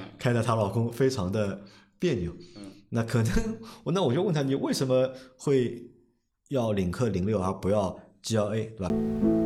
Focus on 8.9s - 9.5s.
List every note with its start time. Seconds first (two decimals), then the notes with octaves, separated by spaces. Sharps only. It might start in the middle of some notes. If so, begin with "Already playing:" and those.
Already playing: A2 E3 A3 F#4
9.21 A2 E3 A3